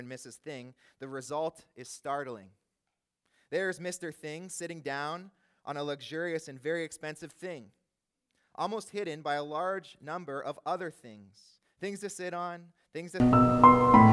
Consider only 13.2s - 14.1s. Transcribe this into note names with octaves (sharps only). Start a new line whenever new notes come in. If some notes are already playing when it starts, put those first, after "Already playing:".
Already playing: B2
B2 E6
B3 C6
A2 B5